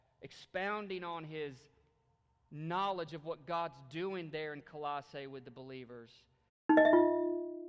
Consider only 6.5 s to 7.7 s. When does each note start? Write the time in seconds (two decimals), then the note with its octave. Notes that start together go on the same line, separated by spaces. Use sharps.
6.69 D#4
6.77 D#5
6.85 E5
6.93 F4